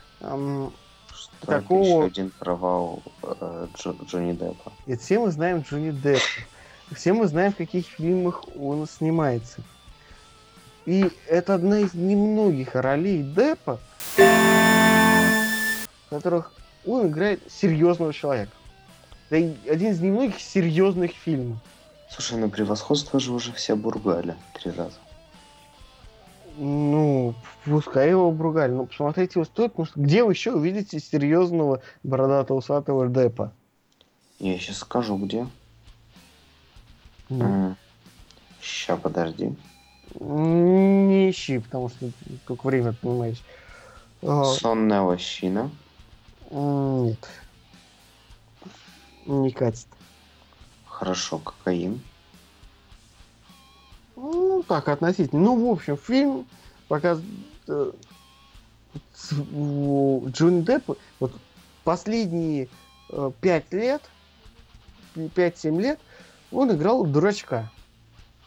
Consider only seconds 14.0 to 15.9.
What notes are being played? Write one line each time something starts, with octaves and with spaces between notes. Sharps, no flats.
F2 E3 A3 G4 F5 A6